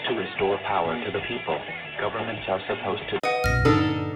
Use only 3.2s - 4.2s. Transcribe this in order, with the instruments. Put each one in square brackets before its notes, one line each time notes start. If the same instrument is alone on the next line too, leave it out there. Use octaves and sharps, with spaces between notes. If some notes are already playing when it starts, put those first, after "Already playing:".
[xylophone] B4 F#5 [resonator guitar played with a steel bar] D#5
[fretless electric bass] B1 F#2 A#2 [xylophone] F6 A#6
[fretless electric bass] G2 A#2 D3 [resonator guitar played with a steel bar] D4 D#4 A4